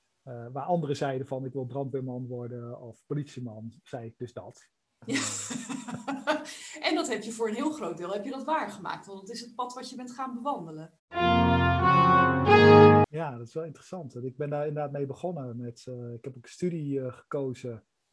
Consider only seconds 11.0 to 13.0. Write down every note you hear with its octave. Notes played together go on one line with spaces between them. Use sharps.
F2 C3 F3 A#3 F4
F4
F#2 C#3 F3 C4 F#4
G#2 D#3 A#3 G#4